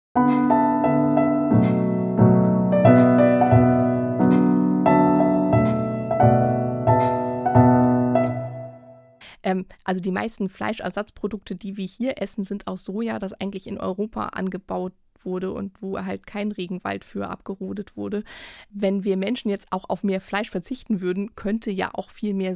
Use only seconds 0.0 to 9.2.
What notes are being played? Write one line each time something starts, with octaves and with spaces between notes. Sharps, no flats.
D3 B3 F#5 B5
E5 A5
D3 B3 E5
E5
B2 F#3 A3
B2 F#3 A3
D5
B2 B3 E5
D5
F#5
B2 B3 E5
D3 F#3 B3
D3 F#3 B3 E5 A5
E5
B2 A3 E5
E5
B2 A3 D5 F#5
B2 B3 E5 A5
F#5
B2 B3 E5 A5
E5